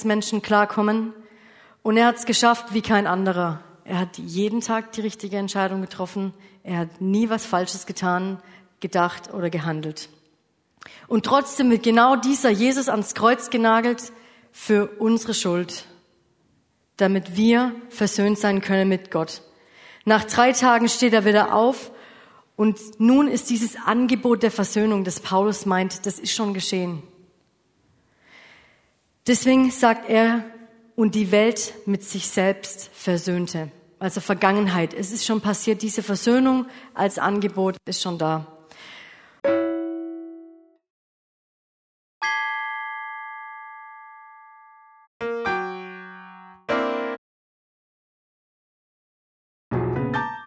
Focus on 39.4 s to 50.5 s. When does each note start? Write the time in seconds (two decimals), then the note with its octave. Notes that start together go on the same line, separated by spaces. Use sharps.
39.44 E4 F#4 C#5
42.22 A5 D6 G#6 B6 C7 G7
45.21 A#3
45.45 F#3 G5 D6
46.69 A#3 C4 D4 E4 A#4
49.71 B1 E2 F3 F#3
49.96 A#1 C#3 B3 B4
50.14 A5 A#5 D6 G6 A6